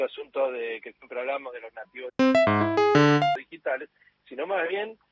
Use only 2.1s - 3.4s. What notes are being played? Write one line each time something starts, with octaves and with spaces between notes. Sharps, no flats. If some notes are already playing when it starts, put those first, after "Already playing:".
C4
E5
G#2
E4
G#4
D3
F5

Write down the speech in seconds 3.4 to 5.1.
digitales, sino más bien